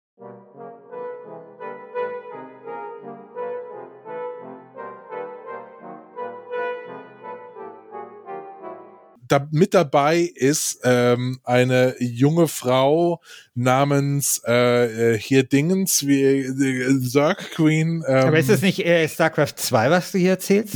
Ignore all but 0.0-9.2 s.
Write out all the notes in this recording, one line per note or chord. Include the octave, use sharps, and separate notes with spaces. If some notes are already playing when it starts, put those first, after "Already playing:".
B2 G3 A#3
C#3 F#3 A#3
C3 D#3 F#3 A#3 A4 B4
C3 E3 G#3
D3 G3 A#3 A4 B4
A2 E3 G3 A4 B4
C3 D#3 G#3 G#4 A#4
C#3 F3 A#3 G#4 A#4
D3 G3 A#3
A#2 F#3 A#3 A4 B4
C3 F3 G#3
C#3 E3 A3 A4 B4
C3 F3 A3
B2 G3 A#3 A#4 C5
D#3 G3 A#3 A4 B4
B2 G3 A#3 A#4 C5
D#3 F#3 A#3
A#2 G3 A#3 A4 B4
A2 F3 A#3 A4 B4
C3 F3 G#3
A#2 F#3 A3 A4 B4
A2 F#3 A#3 G4 A4
A#2 G3 A#3 F#4 G#4
D#3 F#3 A#3 F4 G4
A#2 F3 G#3 E4 F#4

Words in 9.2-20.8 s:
da, mit dabei ist ähm, eine junge Frau namens äh, äh, hier Dingens wie äh, Zerg Queen. Ähm, Aber ist es nicht äh, StarCraft 2, was du hier erzählst?